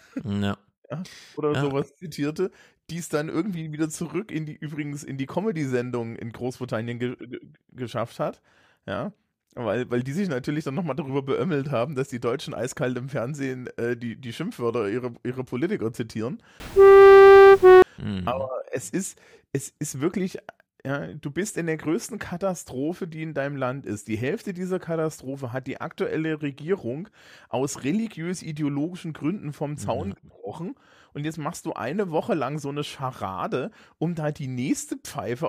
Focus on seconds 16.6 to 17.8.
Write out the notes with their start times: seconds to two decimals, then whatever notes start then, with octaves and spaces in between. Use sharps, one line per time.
16.76 G4
17.62 F#4